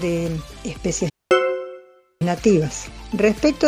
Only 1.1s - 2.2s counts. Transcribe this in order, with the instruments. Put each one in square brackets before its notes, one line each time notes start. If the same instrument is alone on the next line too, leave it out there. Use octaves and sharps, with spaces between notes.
[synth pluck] F#4 C5 E6 E7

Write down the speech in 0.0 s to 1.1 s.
de especies